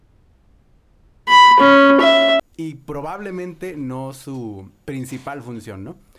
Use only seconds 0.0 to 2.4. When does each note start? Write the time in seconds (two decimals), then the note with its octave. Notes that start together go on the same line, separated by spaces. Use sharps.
1.28 B5
1.60 C#4
2.00 E5